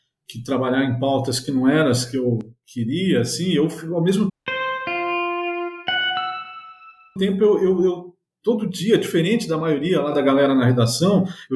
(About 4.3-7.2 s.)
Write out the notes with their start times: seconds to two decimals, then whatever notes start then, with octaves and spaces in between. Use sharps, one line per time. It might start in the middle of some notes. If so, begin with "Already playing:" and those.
4.48 C5
4.87 F4
5.88 F#5
6.17 E6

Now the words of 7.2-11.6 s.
tempo, eu, eu, eu todo dia, diferente da maioria lá da galera na redação, eu